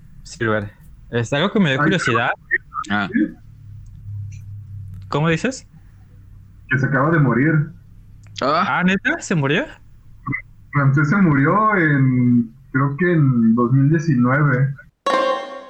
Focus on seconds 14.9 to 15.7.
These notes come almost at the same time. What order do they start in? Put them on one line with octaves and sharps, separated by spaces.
C#5 C4 C5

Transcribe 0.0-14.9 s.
Silver, es algo que me dio curiosidad, Ah, ¿cómo dices? que se acaba de morir. Ah, Ah, ¿neta? ¿Se murió? Ramsés se murió en, creo que en 2019.